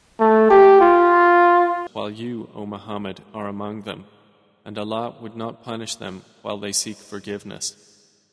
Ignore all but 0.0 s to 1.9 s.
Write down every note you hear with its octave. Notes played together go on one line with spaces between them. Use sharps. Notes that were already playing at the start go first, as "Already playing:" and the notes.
A3
G4
F4